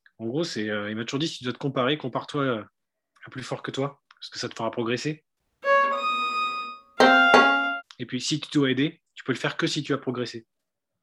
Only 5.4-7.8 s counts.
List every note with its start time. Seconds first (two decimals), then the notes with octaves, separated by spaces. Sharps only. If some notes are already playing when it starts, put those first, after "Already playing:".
5.64 C#5
5.94 D#6
7.00 C4 F5
7.34 C#4